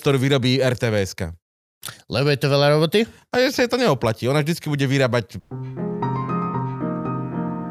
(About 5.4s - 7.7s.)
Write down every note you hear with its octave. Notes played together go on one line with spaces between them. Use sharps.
C3
F3 G#3
C3 A#5
C6
F3 G#3 D#6
D#6
C3 A#5
F3 A#3 D#4
C3 D#6
F3 A#3 D#4